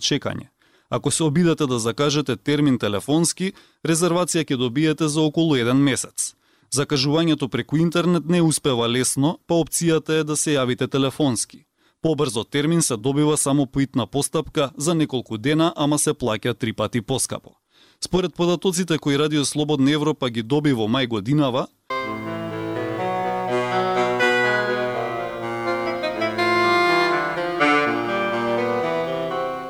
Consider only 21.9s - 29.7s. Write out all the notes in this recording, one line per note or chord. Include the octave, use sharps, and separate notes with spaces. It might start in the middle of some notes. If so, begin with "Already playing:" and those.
Already playing: C3 C5
A2
E3
A2
B2
F#3
B2
B2
F#3
B2
B2 B4
G#3
B2
A#2
F3
A#2
C4 F4
E4
F3
D#4
A2
E4
E3 F4
G3
E3
D3
F3
D3
A#2
G3
A#2
B3
E3
C3
C4 F#4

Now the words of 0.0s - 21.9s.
чекање. Ако се обидете да закажете термин телефонски, резервација ќе добиете за околу еден месец. Закажувањето преку интернет не успева лесно, па опцијата е да се јавите телефонски. Побрзо термин се добива само по итна постапка за неколку дена, ама се плаќа три пати поскапо. Според податоците кои Радио Слободна Европа ги доби во мај годинава,